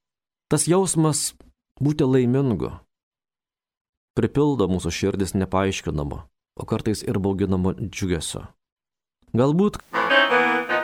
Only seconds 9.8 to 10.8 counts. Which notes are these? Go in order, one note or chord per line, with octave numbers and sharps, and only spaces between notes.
F2 A2 E3 F3
C4 C#4 D#4 E4 C5 C#5
E3 A#3 B3
A#2 F3 B3 D#4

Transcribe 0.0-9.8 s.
Tas jausmas būti laimingu pripildo mūsų širdis nepaaiškinamo, o kartais ir bauginamo džiugesio. Galbūt